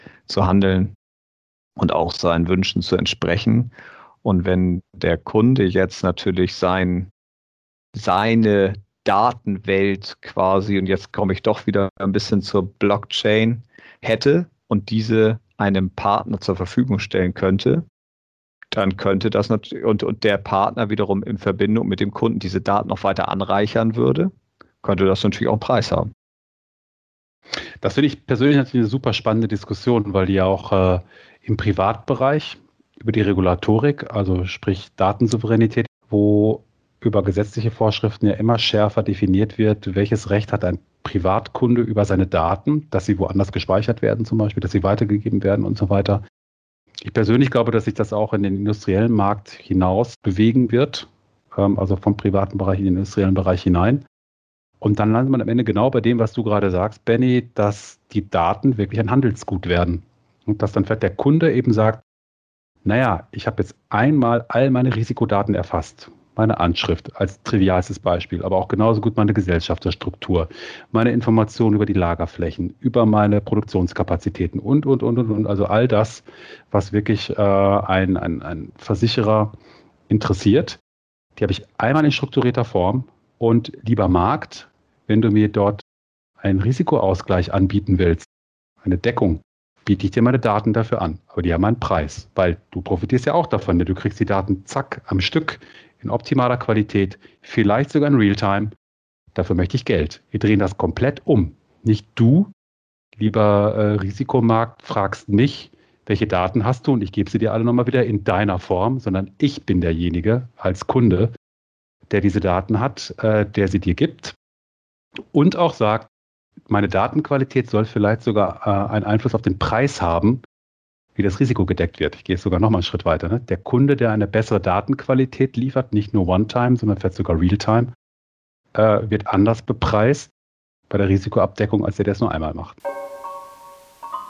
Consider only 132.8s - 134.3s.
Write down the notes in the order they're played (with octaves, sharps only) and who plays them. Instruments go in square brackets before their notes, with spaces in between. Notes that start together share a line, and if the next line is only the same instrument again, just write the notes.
[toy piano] G4 C#5 G5 A#5
A#5 C#6
A#5 C#6
C6 D#6